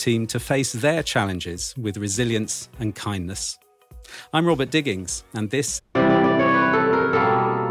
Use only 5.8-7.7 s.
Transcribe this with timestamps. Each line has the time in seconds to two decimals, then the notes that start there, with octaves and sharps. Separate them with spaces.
5.95 C3 E3 G3 D5
6.10 D5
6.24 D5
6.39 C#5
6.54 B4
6.73 A4
6.93 A#4
7.13 B2 G3 A#3 A4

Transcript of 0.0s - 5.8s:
team to face their challenges with resilience and kindness. I'm Robert Digings, and this